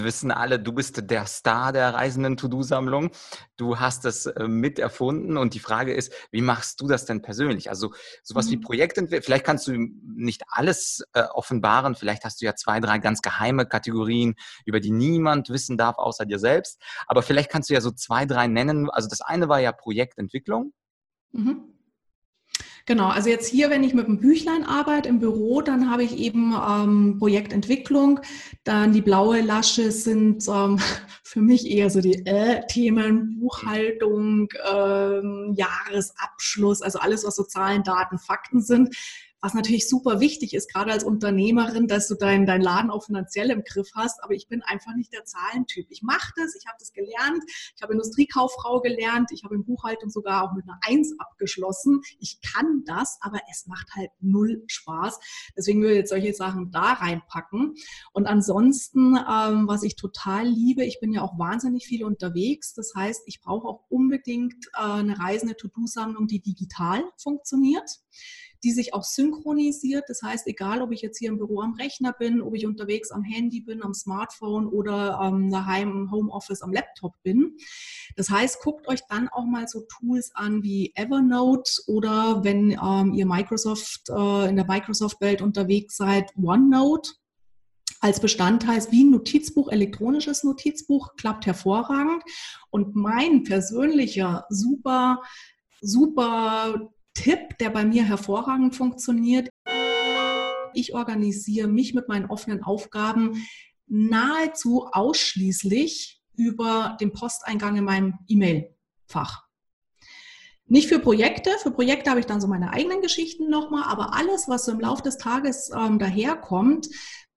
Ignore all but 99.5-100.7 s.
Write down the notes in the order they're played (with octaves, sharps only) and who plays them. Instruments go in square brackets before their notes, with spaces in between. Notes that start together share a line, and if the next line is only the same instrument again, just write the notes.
[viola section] C4 A#4 [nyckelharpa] F#5
[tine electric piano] C5 C#6 D#6